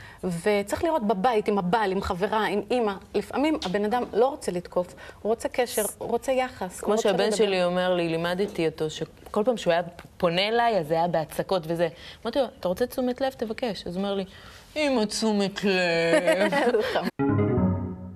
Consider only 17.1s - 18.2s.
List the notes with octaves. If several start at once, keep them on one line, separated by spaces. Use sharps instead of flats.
C#3
G#2
G#3
B2
F#2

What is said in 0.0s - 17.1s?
וצריך לראות בבית, עם הבעל, עם חברה, עם אימא. לפעמים הבן אדם לא רוצה לתקוף, הוא רוצה קשר, הוא רוצה יחס. כמו רוצה שהבן לדבר. שלי אומר לי, לימדתי אותו, שכל פעם שהוא היה פונה אליי, אז זה היה בהצקות וזה. אמרתי לו, אתה רוצה תשומת לב? תבקש. אז הוא אומר לי, אמא תשומת לב.